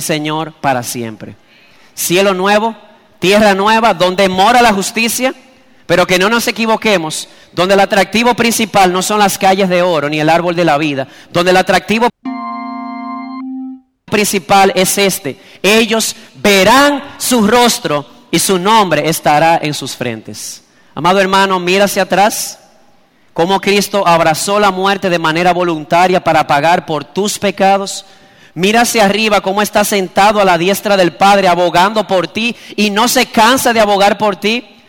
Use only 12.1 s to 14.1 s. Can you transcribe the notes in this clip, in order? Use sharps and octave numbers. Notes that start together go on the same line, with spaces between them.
A#3 C4 C6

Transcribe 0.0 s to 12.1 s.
Señor para siempre. Cielo nuevo tierra nueva donde mora la justicia, pero que no nos equivoquemos, donde el atractivo principal no son las calles de oro ni el árbol de la vida, donde el atractivo